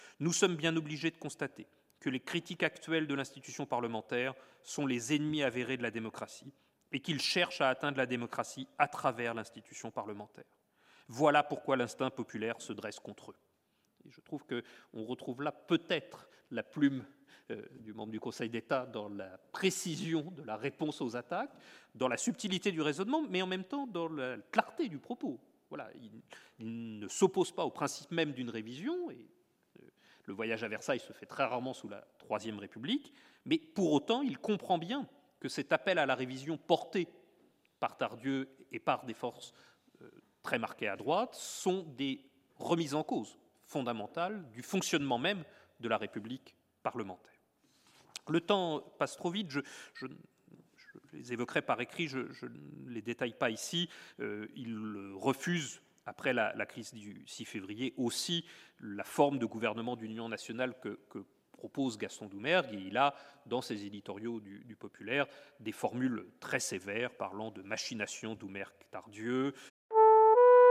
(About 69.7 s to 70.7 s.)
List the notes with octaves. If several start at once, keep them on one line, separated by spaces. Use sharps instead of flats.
A4
B4